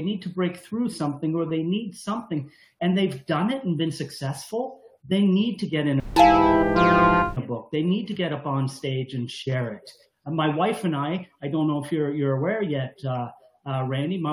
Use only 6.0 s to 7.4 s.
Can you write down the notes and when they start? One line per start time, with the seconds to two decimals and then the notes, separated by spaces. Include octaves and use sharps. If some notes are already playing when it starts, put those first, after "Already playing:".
6.16 G#2 E3 E4 G4 F5 G#5 A5
6.76 F3 F4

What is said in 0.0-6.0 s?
need to break through something or they need something and they've done it and been successful, they need to get in